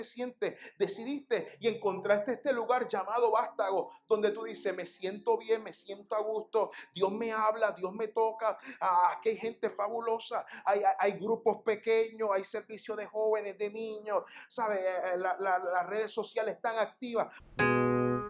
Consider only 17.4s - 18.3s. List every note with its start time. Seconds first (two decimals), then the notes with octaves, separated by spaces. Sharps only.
17.59 B2 G#3